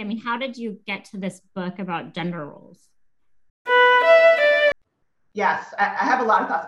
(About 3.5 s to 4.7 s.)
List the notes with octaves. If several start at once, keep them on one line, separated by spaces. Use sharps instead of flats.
B4
E5
D5